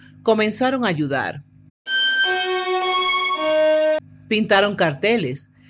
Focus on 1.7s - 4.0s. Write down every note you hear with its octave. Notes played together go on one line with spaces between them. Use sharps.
G6
F#4
C#6
D#4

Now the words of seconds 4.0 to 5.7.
Pintaron carteles,